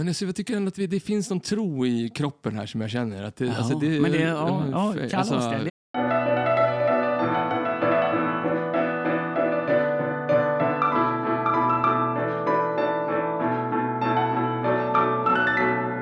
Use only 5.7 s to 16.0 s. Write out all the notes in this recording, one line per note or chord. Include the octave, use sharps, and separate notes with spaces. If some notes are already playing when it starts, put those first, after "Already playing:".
B2 B3 D4 F#5
E5
B2 B3 D4 D5
F#5
E5
B2 B3 D4 E5
D5
D5
B2 B3 D4 E5
D5
A2 E3 B3 E4 A5
F#5
A2 E3 B3 E4 F#5
E5
A2 E3 B3 E4 D5
E5
F#5
A2 E3 B3 E4
E3 B3 D4
E3 B3 D4 E5
E3 B3 D4 D5
E3 B3 D4 E5
D5
D3 B3 D4 D5
D3 B3 D4
D3 B3 D4 D5
D3 B3 D4 E5
D6
B2 A3 E4 B5
B2 A3 E4
D6
B2 A3 E4 B5
E6
B2 A3 E4 D6
E3 A3 D4
E3 A3 D4 B5
E3 A3 D4 A5
E3 A3 D4
B2 A3 E4
B2 A3 E4
B2 A3 E4 A5
F#5
B2 A3 E4
B2 F#3 A3 D5
A5
B2 F#3 A3 D6
B2 F#3 A3 E6
F#6
A6
B2 F#3 A3 B6